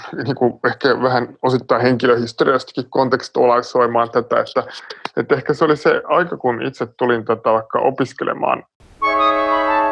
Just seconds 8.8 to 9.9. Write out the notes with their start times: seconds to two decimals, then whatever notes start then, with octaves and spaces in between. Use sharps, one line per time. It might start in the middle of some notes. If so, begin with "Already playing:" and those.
9.02 D#4 G#4 C#5 E5 C#6
9.19 D#6
9.35 C#6
9.51 B5
9.67 A5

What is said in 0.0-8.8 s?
niin kuin ehkä vähän osittain henkilöhistoriallisestikin kontekstualisoimaan tätä, että, että ehkä se oli se aika, kun itse tulin tätä vaikka opiskelemaan